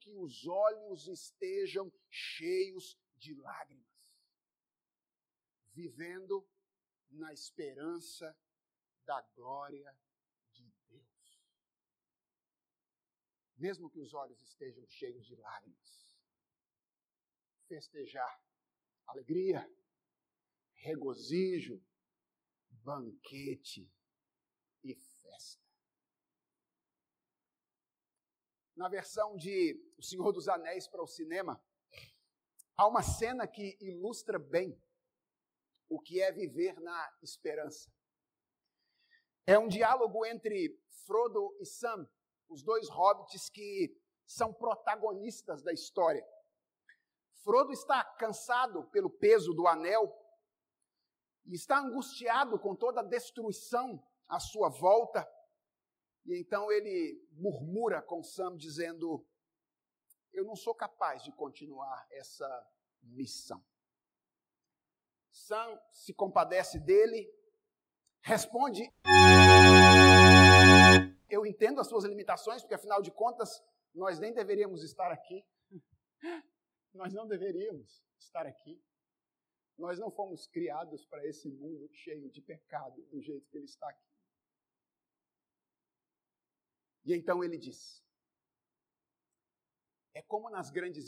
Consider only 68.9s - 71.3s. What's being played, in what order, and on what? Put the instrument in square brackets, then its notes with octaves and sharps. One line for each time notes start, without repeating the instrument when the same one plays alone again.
[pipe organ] F#2 F#4 G#5 A6